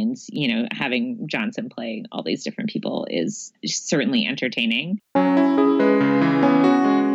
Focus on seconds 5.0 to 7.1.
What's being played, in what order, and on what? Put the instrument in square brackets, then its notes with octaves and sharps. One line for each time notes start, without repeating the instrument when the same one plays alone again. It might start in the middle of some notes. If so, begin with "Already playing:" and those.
[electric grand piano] F#3 [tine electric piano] C#4
[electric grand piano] E4
[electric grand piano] E4 [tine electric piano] G#4
[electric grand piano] G#3 [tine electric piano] B4
[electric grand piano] C#3
E3
[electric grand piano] B3 [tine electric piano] C#4
[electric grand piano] F#4
G#3